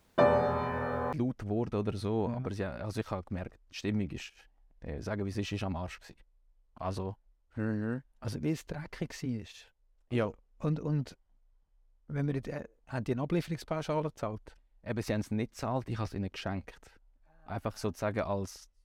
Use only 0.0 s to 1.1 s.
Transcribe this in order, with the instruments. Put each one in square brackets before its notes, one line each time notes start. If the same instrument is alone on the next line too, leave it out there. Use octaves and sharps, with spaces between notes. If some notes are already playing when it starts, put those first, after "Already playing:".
[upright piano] F1 E2 B2 D5